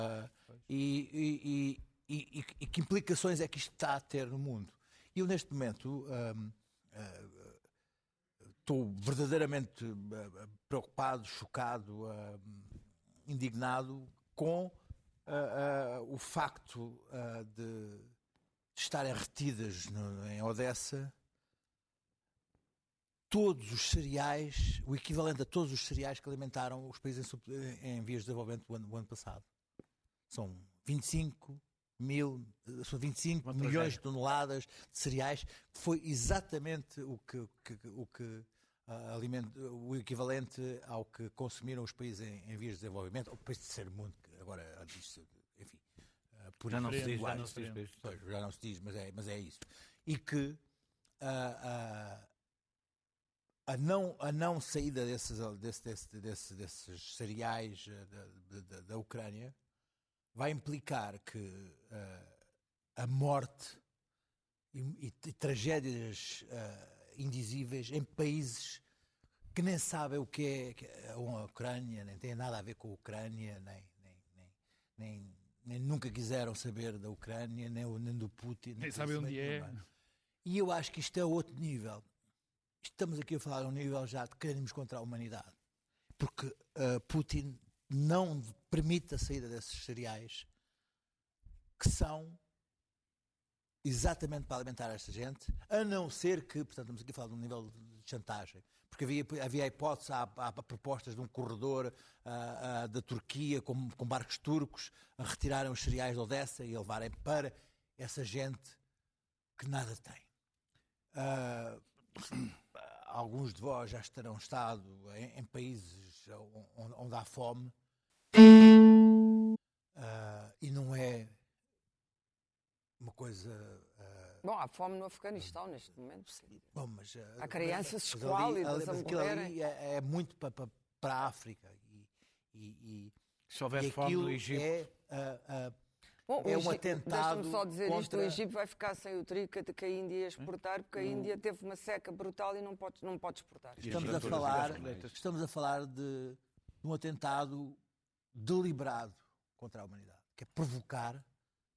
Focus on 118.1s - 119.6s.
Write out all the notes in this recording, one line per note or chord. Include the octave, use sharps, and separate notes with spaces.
A3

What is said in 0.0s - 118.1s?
e, e- e- e- e que implicações é que isto está a ter no mundo. Eu, neste momento, ahm, ah, estou verdadeiramente ah, preocupado, chocado, indignado com o facto de, de estarem retidas no- em Odessa todos os cereais, o equivalente a todos os cereais que alimentaram os países em, em vias de desenvolvimento o ano, o ano passado. São 25 mil, eh, são 25 Uma milhões tragédia. de toneladas de cereais, que foi exatamente o que, que- o, que ah, alimenta- o equivalente ao que consumiram os países em, em vias de desenvolvimento, ou países de terceiro mundo, que agora enfim, ah, por Já não se diz, já não se diz. Pois, já não se diz, mas é, mas é isso. E que ah, ah, a, não, a não saída desses, desse, desse, desse- desses cereais da, da- da Ucrânia vai implicar que ah, a morte e, e- tragédias ah, indizíveis em países que nem sabem o que é que é a Ucrânia, nem tem nada a ver com a Ucrânia, nem, nem, nem, nem, nem nunca quiseram saber da Ucrânia, nem, nem do Putin. Nem sabem onde é. E eu acho que isto é outro nível. Estamos aqui a falar de um nível já de queremos contra a humanidade. Porque ah, Putin não permite a saída desses cereais que são exatamente para alimentar esta gente, a não ser que, portanto, estamos aqui a falar de um nível de chantagem, porque havia, havia a hipótese, há, há propostas de um corredor ah, ah, da Turquia com, com barcos turcos a retirarem os cereais de Odessa e a levarem para essa gente que nada tem. Ah, alguns de vós já estarão estado em, em países onde, onde há fome